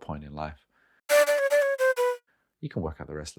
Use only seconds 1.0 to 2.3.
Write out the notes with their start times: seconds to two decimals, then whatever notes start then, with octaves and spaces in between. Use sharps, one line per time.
1.10 D5
1.27 D5
1.39 C#5
1.51 D5
1.62 C#5
1.79 C5
1.97 B4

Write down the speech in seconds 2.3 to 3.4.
You can work out the rest